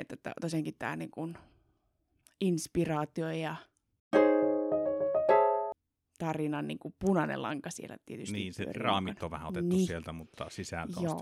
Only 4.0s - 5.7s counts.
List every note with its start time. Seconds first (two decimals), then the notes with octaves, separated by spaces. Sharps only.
4.13 D#4 G#4 C5 C#5
4.42 C#5
4.72 D#5
4.86 C#5
5.00 C#5
5.15 D#5
5.29 G#4 C5 C#5 E5 A5